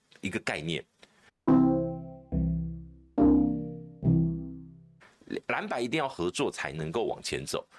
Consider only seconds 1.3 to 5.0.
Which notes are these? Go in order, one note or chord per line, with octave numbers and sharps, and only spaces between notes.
C2 C3 E3 C4 E4
C2 C3 E3
C2 C3 E3 A#3 D4
C2 C3 E3